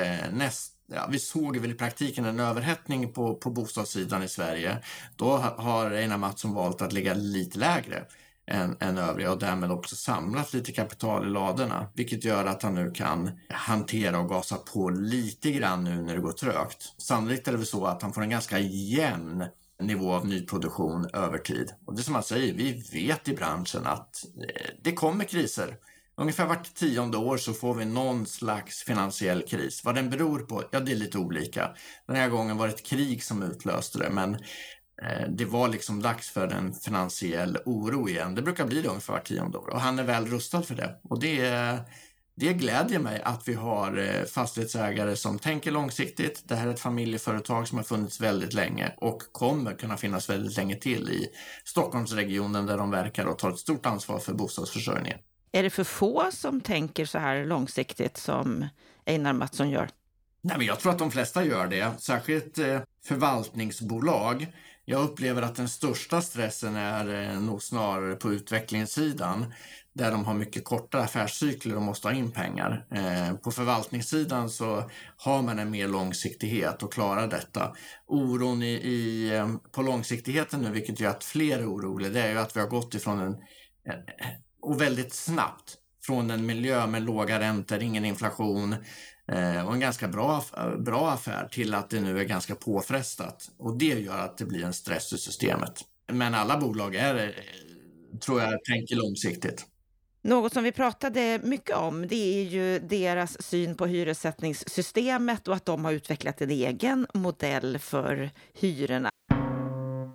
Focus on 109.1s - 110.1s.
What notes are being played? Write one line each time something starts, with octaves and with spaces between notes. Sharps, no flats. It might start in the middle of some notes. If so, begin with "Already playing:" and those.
C3 B3 C#4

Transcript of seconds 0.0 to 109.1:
näst Ja, vi såg väl i praktiken en överhettning på, på bostadssidan i Sverige. Då har Einar Mattsson valt att ligga lite lägre än, än övriga och därmed också samlat lite kapital i ladorna, vilket gör att han nu kan hantera och gasa på lite grann nu när det går trögt. Sannolikt är det väl så att han får en ganska jämn nivå av nyproduktion över tid. Och det är som han säger, vi vet i branschen att eh, det kommer kriser. Ungefär vart tionde år så får vi någon slags finansiell kris. Vad den beror på, ja det är lite olika. Den här gången var det ett krig som utlöste det, men Eh, det var liksom dags för en finansiell oro igen. Det brukar bli det ungefär var tionde år och han är väl rustad för det. Och det, det glädjer mig att vi har eh, fastighetsägare som tänker långsiktigt. Det här är ett familjeföretag som har funnits väldigt länge och kommer kunna finnas väldigt länge till i Stockholmsregionen där de verkar och tar ett stort ansvar för bostadsförsörjningen. Är det för få som tänker så här långsiktigt som Einar Mattsson gör? Nej, men jag tror att de flesta gör det, särskilt eh, förvaltningsbolag. Jag upplever att den största stressen är eh, nog snarare på utvecklingssidan där de har mycket korta affärscykler och måste ha in pengar. Eh, på förvaltningssidan så har man en mer långsiktighet och klarar detta. Oron i, i, på långsiktigheten nu, vilket gör att fler är oroliga, det är ju att vi har gått ifrån en, och väldigt snabbt, från en miljö med låga räntor, ingen inflation, Eh, och en ganska bra, bra affär till att det nu är ganska påfrestat. Och det gör att det blir en stress i systemet. Men alla bolag är, eh, tror jag, tänker långsiktigt. Något som vi pratade mycket om, det är ju deras syn på hyressättningssystemet och att de har utvecklat en egen modell för hyrorna.